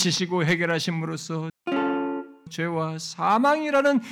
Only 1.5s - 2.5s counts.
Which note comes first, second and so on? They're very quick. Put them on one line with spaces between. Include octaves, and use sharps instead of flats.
F4 C#4 A4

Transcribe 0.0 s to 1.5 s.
지시고 해결하심으로써